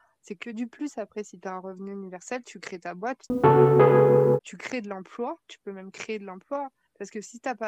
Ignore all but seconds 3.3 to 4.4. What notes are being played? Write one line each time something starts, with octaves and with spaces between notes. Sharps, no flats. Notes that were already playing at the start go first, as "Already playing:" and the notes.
Already playing: B3
C#3 F#4 A4
G#3 G#4 B4